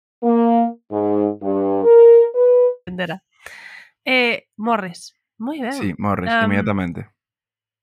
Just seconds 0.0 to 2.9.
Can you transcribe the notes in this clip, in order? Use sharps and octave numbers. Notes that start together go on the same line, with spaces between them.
A#3
G#2
G2
A#4
B4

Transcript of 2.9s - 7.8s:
entendera. Eh, morres. Moi ben. Sí, morres um, inmediatamente.